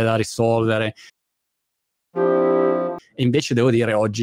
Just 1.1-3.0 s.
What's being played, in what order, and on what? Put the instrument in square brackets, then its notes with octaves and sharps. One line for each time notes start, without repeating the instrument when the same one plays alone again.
[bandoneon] F3 [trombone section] C4 D4 E4 [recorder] G4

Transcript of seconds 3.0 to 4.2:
E invece devo dire, oggi,